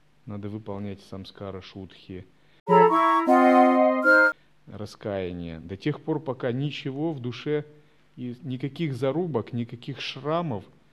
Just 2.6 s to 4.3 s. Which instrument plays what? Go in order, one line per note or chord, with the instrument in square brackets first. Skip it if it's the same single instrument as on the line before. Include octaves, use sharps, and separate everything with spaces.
[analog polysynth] F3 B5 [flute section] G#4 A4 A#5 [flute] C#5
[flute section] E4 [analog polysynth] A#5 [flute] C#6
[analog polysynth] C4 D#5 C6 [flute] F4 [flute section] F#5
[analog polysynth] D#4 [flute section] C5 [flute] F6